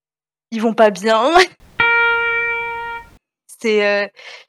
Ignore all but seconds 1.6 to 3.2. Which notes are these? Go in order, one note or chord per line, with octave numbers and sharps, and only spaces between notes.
A#4